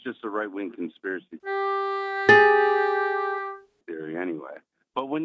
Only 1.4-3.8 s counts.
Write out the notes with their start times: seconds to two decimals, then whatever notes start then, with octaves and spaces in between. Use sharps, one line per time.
1.45 G4
2.29 G#4 A6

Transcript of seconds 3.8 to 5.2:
theory anyway. But when